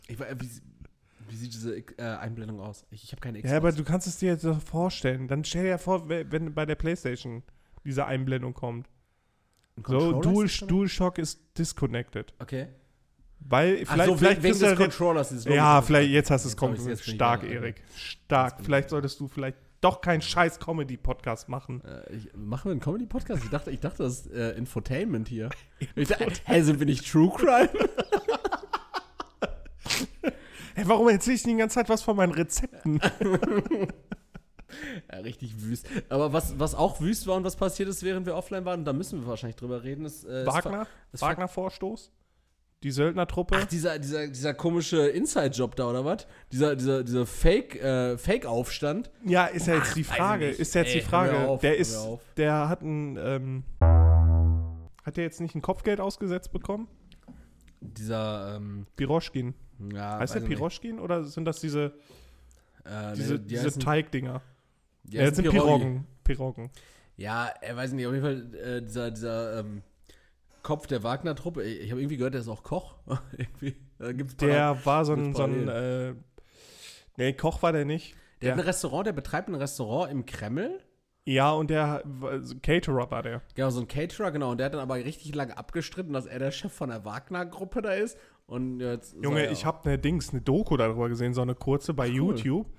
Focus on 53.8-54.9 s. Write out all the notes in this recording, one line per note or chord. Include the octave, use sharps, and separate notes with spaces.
E2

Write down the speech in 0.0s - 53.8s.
Ich, war- wie, wie sieht diese äh, Einblendung aus? Ich, ich habe keine Xbox. Ja, aber du kannst es dir jetzt so vorstellen. Dann stell dir vor, we- wenn bei der Playstation diese Einblendung kommt. So, Dual, ist? DualShock ist disconnected. Okay. Weil vielleicht, so, vielleicht wegen des Controllers. dieses Ja, vielleicht jetzt hast du es ich Stark, Erik. Stark. Vielleicht solltest du vielleicht doch keinen scheiß Comedy-Podcast machen. Äh, ich, machen wir einen Comedy-Podcast? Ich dachte, ich dachte, das ist äh, Infotainment hier. Dachte, hä, sind wir nicht True Crime? Hey, warum erzähle ich die ganze Zeit was von meinen Rezepten? Ja, richtig wüst. Aber was, was auch wüst war und was passiert ist, während wir offline waren, da müssen wir wahrscheinlich drüber reden, ist. Äh, Wagner? Wagner-Vorstoß? Die Söldnertruppe? Ach, dieser, dieser, dieser komische Inside-Job da, oder was? Dieser, dieser, dieser Fake, äh, Fake-Aufstand. ja, ist ja jetzt die weiß Frage. Ist jetzt Ey, die Frage. auf, der ist, der hat ein, ähm,